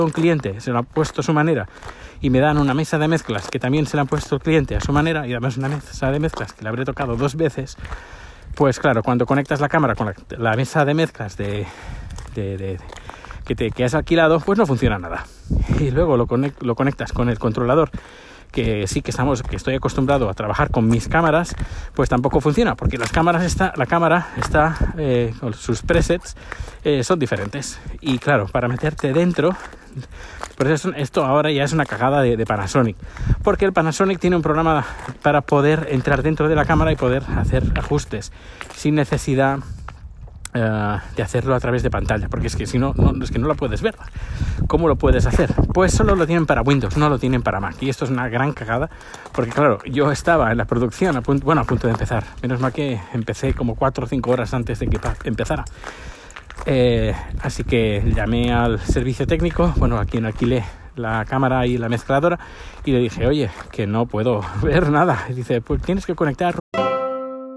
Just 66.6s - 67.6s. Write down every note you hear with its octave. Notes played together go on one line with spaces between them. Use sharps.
C4 E5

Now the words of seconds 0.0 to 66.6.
un cliente, se la ha puesto a su manera, y me dan una mesa de mezclas que también se la ha puesto el cliente a su manera, y además una mesa de mezclas que le habré tocado dos veces, pues claro, cuando conectas la cámara con la, mesa de mezclas de, que, te, que has alquilado, pues no funciona nada. Y luego lo conectas con el controlador que sí que estamos, que estoy acostumbrado a trabajar con mis cámaras, pues tampoco funciona, porque las cámaras está, la cámara está, eh, con sus presets eh, son diferentes. Y claro, para meterte dentro, por eso esto ahora ya es una cagada de, de, Panasonic, porque el Panasonic tiene un programa para poder entrar dentro de la cámara y poder hacer ajustes sin necesidad Uh, de hacerlo a través de pantalla, porque es que si no, no, es que no lo puedes ver. ¿Cómo lo puedes hacer? Pues solo lo tienen para Windows, no lo tienen para Mac. Y esto es una gran cagada, porque claro, yo estaba en la producción, a punto, bueno, a punto de empezar. Menos mal que empecé como 4 o 5 horas antes de que empezara. Eh, así que llamé al servicio técnico, bueno, a quien alquilé la cámara y la mezcladora y le dije, oye, que no puedo ver nada. Y dice, pues tienes que conectar